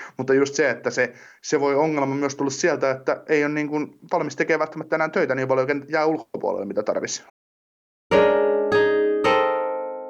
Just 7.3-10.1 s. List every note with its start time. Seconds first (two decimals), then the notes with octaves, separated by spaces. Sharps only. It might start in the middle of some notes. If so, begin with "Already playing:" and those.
8.11 G#3 C#4 D4 A#4
8.72 D#4 G#4
9.24 C4 A4 A#4 D#5